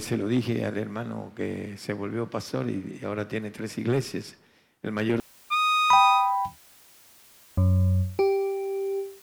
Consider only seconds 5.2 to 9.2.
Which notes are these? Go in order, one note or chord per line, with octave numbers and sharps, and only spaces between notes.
D#6
G5 B5
F#2
G4